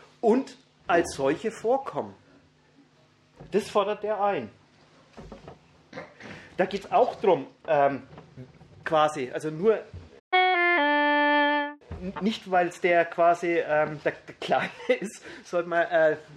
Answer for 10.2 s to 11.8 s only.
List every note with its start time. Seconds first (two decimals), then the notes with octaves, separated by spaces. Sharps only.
10.33 F#4
10.55 F4
10.77 D4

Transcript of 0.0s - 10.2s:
und als solche vorkommen. Das fordert er ein. Da geht es auch darum, ähm, quasi, also nur